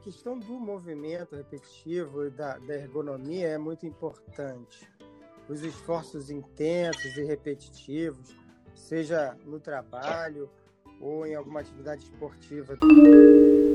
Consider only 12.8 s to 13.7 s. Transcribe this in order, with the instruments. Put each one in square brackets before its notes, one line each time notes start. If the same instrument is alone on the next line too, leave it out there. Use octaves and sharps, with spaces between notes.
[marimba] D#4
D4
D5
A#4
G#4